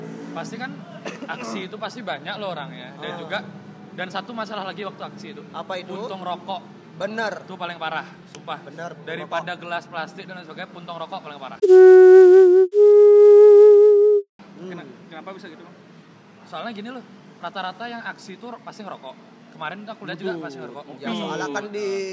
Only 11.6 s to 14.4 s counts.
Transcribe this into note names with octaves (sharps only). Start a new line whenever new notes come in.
G#4
F#4
G#4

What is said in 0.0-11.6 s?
Pasti kan aksi itu pasti banyak loh orangnya dan Ah. juga dan satu masalah lagi waktu aksi itu. Apa itu? Puntung rokok Bener. itu paling parah, sumpah. Bener, Daripada gelas plastik dan lain sebagainya, puntung rokok paling parah.